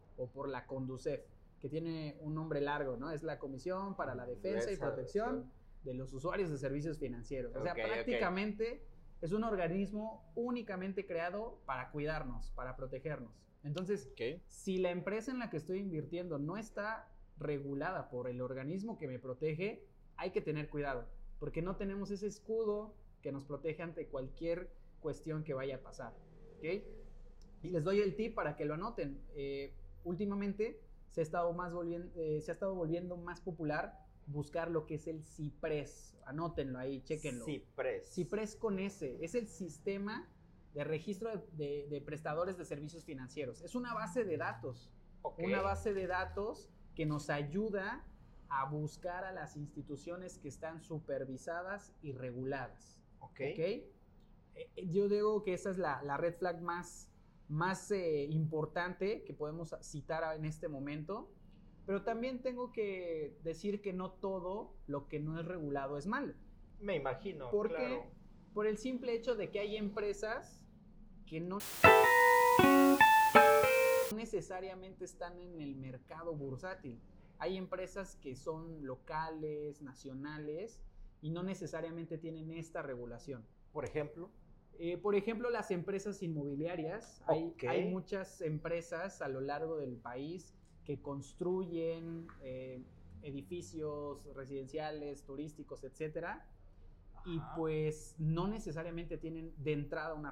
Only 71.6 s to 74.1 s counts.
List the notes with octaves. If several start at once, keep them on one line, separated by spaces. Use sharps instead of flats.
G4 A4 B4 E5
B4 A#5
C#4 F#4
A5
A4 D5 G#5 E6 G6
A#4 C5